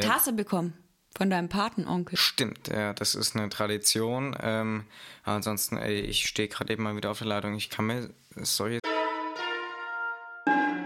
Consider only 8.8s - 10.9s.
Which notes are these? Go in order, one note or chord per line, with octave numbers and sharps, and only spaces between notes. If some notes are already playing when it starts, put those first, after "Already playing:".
D#4 A4 B4
F4 A#4
F3 D4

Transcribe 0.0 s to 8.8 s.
äh, Tasse bekommen von deinem Patenonkel. Stimmt, ja, das ist eine Tradition. Ähm, ansonsten, ey, ich stehe gerade eben mal wieder auf der Leitung. Ich kann mir solche